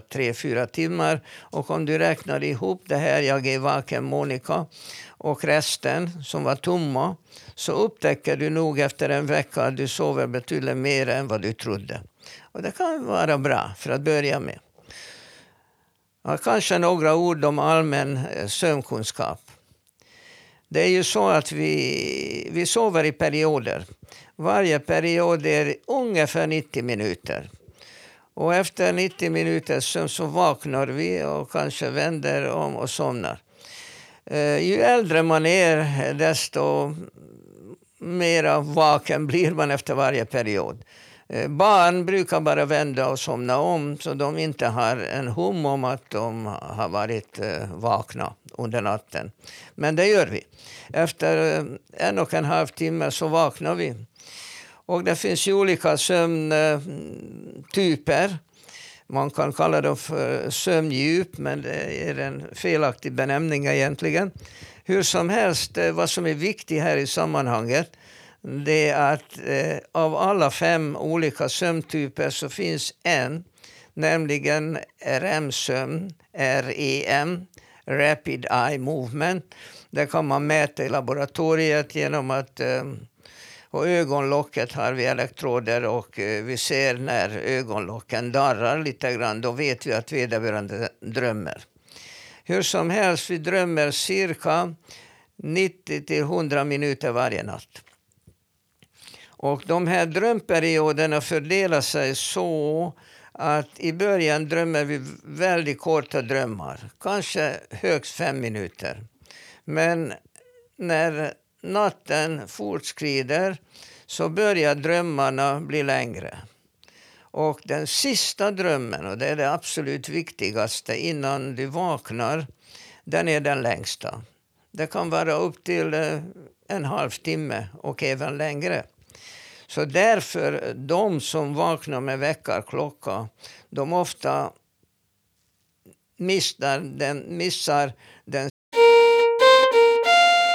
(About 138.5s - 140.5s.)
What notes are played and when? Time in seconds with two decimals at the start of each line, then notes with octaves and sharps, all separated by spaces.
138.75 A#4
139.41 C5
139.73 A#4
140.05 F5